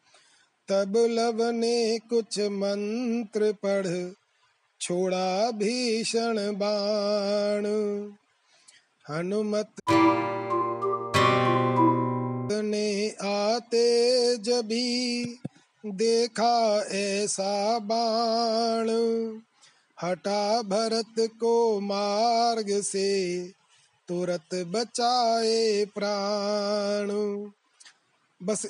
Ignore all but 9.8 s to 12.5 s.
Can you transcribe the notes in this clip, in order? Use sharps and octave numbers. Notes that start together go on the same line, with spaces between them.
A#2 G3 A#3 E4
F4
G4
B2 G3 C4 F#4
F4
E4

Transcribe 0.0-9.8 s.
तब लब ने कुछ मंत्र पढ़ छोड़ा भीषण बाण। हनुमत